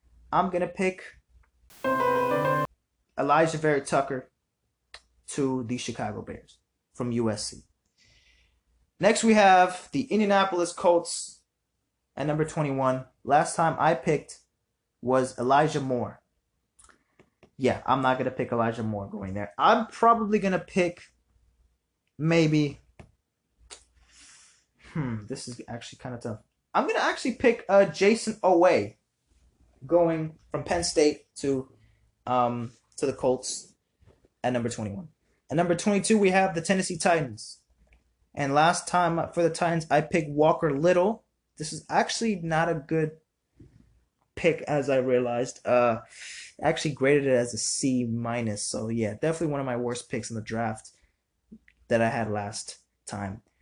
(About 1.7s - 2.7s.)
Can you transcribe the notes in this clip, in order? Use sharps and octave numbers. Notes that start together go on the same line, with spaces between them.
C3 C5
B4
C4
B4
D3 D5
C5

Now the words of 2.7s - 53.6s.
Alijah Vera-Tucker to the Chicago Bears from USC. Next, we have the Indianapolis Colts at number 21. Last time I picked was Elijah Moore. Yeah, I'm not going to pick Elijah Moore going there. I'm probably going to pick maybe. Hmm, this is actually kind of tough. I'm going to actually pick uh, Jayson Oweh going from Penn State to um, to the Colts at number 21. At number 22, we have the Tennessee Titans. And last time for the Titans, I picked Walker Little. This is actually not a good pick, as I realized. Uh, actually graded it as a C minus. So yeah, definitely one of my worst picks in the draft that I had last time.